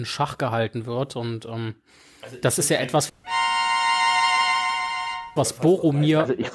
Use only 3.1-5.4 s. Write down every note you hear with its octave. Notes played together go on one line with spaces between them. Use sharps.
F#5 A#5 C6 F6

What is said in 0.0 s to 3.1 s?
Schach gehalten wird und ähm, also das ist ja etwas,